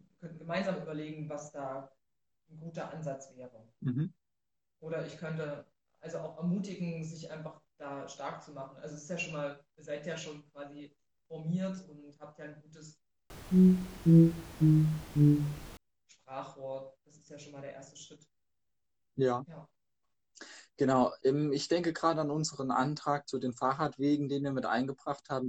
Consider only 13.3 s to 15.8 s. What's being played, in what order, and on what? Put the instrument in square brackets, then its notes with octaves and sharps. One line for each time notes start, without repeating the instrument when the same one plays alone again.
[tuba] F#3
E3
D#3
D3